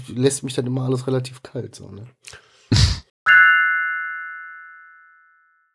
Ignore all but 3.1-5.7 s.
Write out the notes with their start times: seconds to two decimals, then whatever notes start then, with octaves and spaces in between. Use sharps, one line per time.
3.26 E6 F#6 G#6 A6 C7 F7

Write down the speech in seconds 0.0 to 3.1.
lässt mich dann immer alles relativ kalt, so, ne?